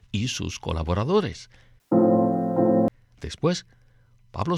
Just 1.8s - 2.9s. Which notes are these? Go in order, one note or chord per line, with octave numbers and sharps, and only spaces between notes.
A2 F3 C4
A2 F3 C4